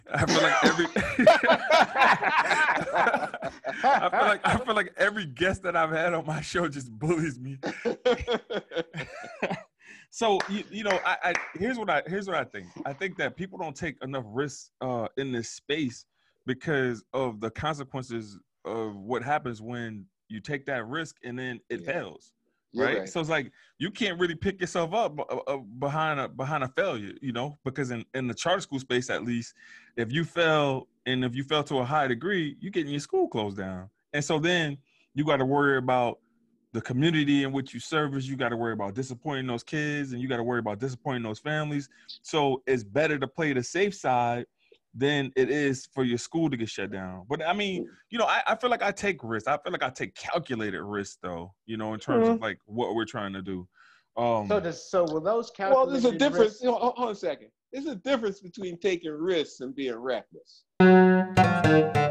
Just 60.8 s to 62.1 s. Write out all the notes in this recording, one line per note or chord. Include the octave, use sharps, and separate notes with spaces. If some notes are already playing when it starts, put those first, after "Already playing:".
Already playing: F#3
F#3
F3
D#3
D3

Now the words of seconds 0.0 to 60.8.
I feel like every I feel like I feel like every guest that I've had on my show just bullies me. so you, you know, I, I, here's what I here's what I think. I think that people don't take enough risks uh, in this space because of the consequences of what happens when you take that risk and then it yeah. fails. Right? right? So it's like you can't really pick yourself up uh, uh, behind a behind a failure, you know, because in, in the charter school space, at least, if you fail and if you fail to a high degree, you're getting your school closed down, and so then you got to worry about the community in which you service. You got to worry about disappointing those kids, and you got to worry about disappointing those families. So it's better to play the safe side than it is for your school to get shut down. But I mean, you know, I, I feel like I take risks. I feel like I take calculated risks, though. You know, in terms mm-hmm. of like what we're trying to do. Um, so, does, so will those calculated? Well, there's a difference. You know, hold on a second. There's a difference between taking risks and being reckless.